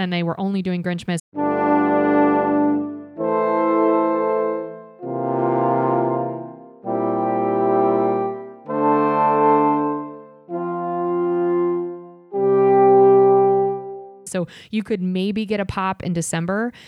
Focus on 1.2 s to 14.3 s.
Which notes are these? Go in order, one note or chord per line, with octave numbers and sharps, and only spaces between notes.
G2 D3 A3 D4 F4
E3 A3 E4 A4 C5
C3 E3 A#3 F4
A#2 G3 C4 E4 G4
D3 A3 D4 A4 C5
F3 C4 F4
C3 G3 C4 G4